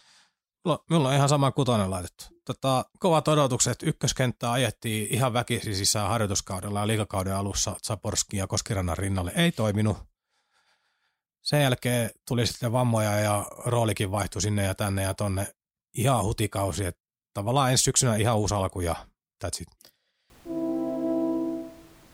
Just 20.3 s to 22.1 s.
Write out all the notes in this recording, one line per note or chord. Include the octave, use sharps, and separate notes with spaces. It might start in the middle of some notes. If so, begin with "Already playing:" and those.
D#3 C4 E4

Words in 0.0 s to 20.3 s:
Mulla, on ihan sama kutonen laitettu. Tota, kovat odotukset. Ykköskenttää ajettiin ihan väkisin sisään harjoituskaudella ja liikakauden alussa Zaporski ja Koskirannan rinnalle. Ei toiminut. Sen jälkeen tuli sitten vammoja ja roolikin vaihtui sinne ja tänne ja tonne. Ihan hutikausi. Et tavallaan ensi syksynä ihan uusi alku ja that's it.